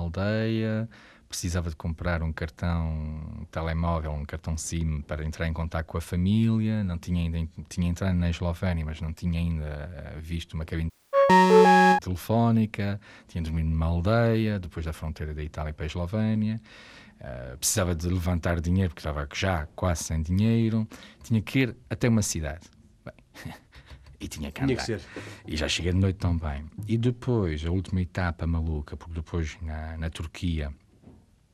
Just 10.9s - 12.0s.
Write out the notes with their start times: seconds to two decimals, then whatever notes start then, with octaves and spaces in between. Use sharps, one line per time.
11.13 C#5
11.29 F#3 A#5
11.50 A4
11.65 G#5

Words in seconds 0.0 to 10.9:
aldeia. Precisava de comprar um cartão telemóvel, um cartão SIM para entrar em contato com a família. Não tinha ainda tinha entrado na Eslovénia, mas não tinha ainda eh, visto uma cabine